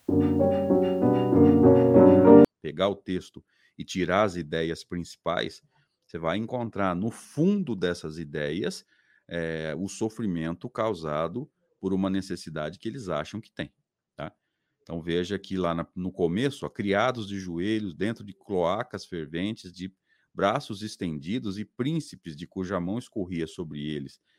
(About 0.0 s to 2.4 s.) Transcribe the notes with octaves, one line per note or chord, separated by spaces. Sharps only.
F#2 D3 A#3
G3 C#4 G4 C#5
F#3 C#4 G4 C#5
B2 G3 B3 D4
F#2 D3 A#3
B2 A#3 C#4
G2 F#3 C#4
D3 G3 A#3 D4 A#4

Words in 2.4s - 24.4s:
pegar o texto e tirar as ideias principais, você vai encontrar no fundo dessas ideias é, o sofrimento causado por uma necessidade que eles acham que tem. Então veja que lá na, no começo, ó, criados de joelhos dentro de cloacas ferventes, de braços estendidos e príncipes de cuja mão escorria sobre eles